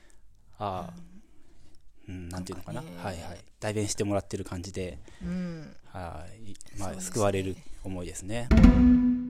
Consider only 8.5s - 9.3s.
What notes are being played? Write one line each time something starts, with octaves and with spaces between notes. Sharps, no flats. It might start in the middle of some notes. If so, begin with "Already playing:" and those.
A3
F3
B3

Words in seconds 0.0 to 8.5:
ああ、うん、なんていうのかな。はいはい。代弁してもらってる感じで、うんはい。まあ、救われる思いですね。